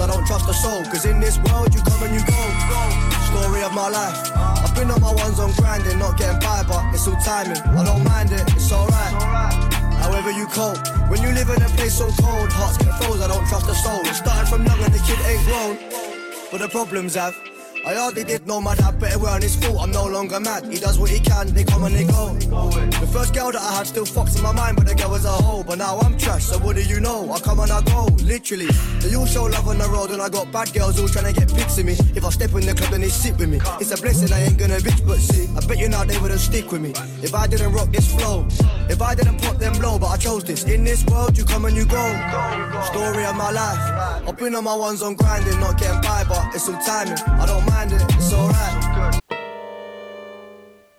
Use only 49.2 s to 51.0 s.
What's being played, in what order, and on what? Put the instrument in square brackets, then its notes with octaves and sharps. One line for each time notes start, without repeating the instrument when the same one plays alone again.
[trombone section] G2 G#3 [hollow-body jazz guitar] A#4 [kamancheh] D5 [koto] E5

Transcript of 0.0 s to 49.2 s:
I don't trust a soul, cause in this world you come and you go. Story of my life. I've been on my ones on grinding, not getting by, but it's all timing. I don't mind it, it's alright. However you cope, when you live in a place so cold, hearts get froze. I don't trust a soul. It started from young and the kid ain't grown. But the problems have. I hardly did know my dad it well, and his fault I'm no longer mad. He does what he can, they come and they go. The first girl that I had still fucks in my mind, but the girl was a hoe. But now I'm trash, so what do you know? I come and I go, literally. They all show love on the road, and I got bad girls all trying to get pics of me. If I step in the club, then they sit with me. It's a blessing, I ain't gonna bitch, but see, I bet you now they wouldn't stick with me. If I didn't rock this flow, if I didn't pop them blow, but I chose this. In this world, you come and you go. Story of my life. I've been on my ones on grinding, not getting by, but it's all timing. I don't mind it, it's alright.